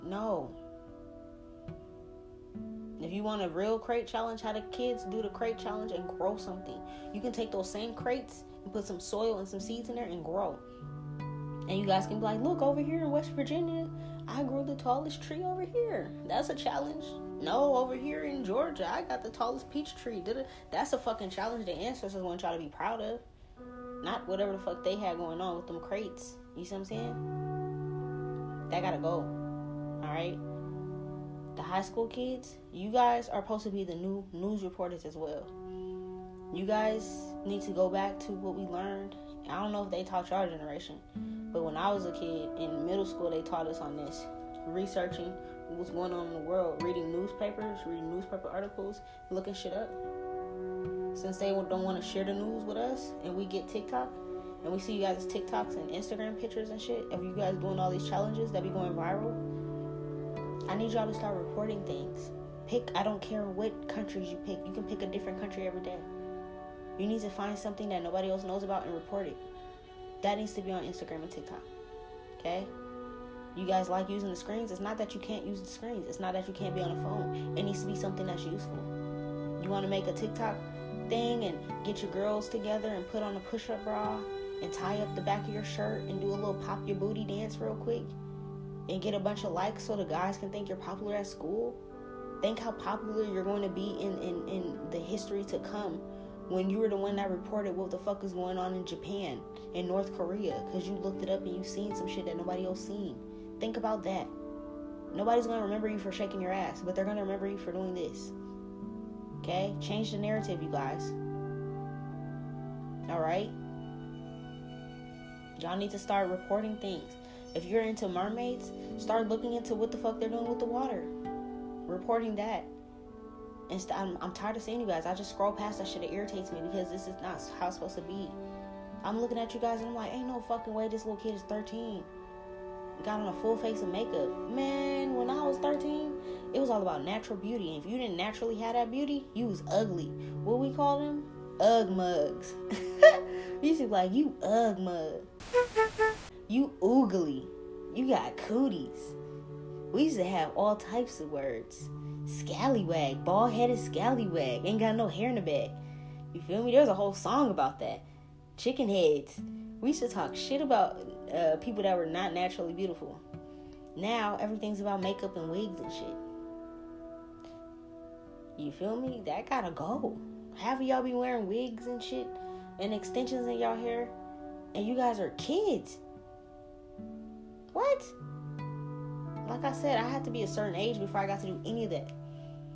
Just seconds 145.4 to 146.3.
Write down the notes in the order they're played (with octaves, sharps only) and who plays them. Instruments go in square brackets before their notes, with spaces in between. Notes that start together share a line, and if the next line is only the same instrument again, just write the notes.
[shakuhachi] B4
A4
A4